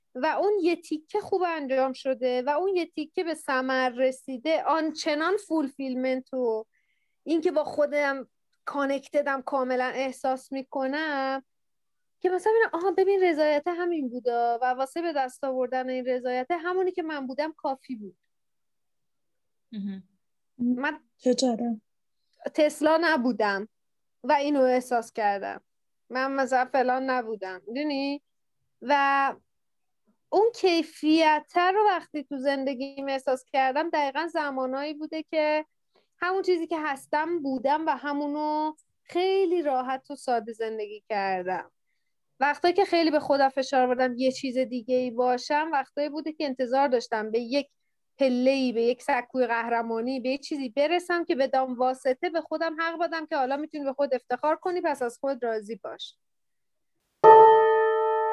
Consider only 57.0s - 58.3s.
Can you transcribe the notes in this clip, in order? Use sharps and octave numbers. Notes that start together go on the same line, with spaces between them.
A4 D#5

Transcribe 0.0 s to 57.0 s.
و اون یه تیکه خوب انجام شده و اون یه تیکه به ثمر رسیده آنچنان فول فیلمنت و اینکه با خودم کانکتدم کاملا احساس می‌کنم که مثلا ببینم آها ببین رضایت همین بودا و واسه به دست آوردن این رضایت همونی که من بودم کافی بود. من تسلا نبودم و اینو احساس کردم. من مثلا فلان نبودم می‌دونی؟ و اون کیفیت رو وقتی تو زندگیم احساس کردم دقیقا زمانایی بوده که همون چیزی که هستم بودم و همونو خیلی راحت و ساده زندگی کردم. وقتایی که خیلی به خودم فشار بردم یه چیز دیگه ای باشم وقتایی بوده که انتظار داشتم به یک پله به یک سکوی قهرمانی به یک چیزی برسم که بدام واسطه به خودم حق بدم که حالا می‌تونی به خود افتخار کنی پس از خود راضی باش.